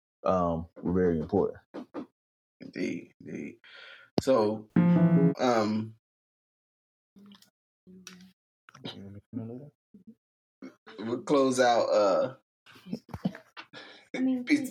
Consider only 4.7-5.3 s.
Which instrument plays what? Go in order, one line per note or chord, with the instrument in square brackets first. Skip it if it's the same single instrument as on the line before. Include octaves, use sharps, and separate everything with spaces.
[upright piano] F3
E3
C#3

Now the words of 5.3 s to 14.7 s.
um, we'll close out. Uh, peace